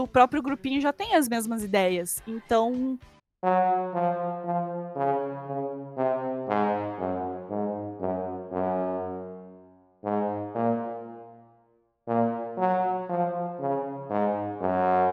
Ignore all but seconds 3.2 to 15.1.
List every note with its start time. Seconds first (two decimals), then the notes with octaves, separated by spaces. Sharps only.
3.43 F#3
3.93 F3
4.45 F3
4.96 C#3
5.46 C#3
5.97 C3
6.48 G#2
6.99 F#2
7.49 G#2
8.00 F#2
8.52 F#2
10.04 G#2
10.55 A#2
12.07 A#2
12.57 F#3
13.09 F3
13.59 C#3
14.10 G#2
14.61 F#2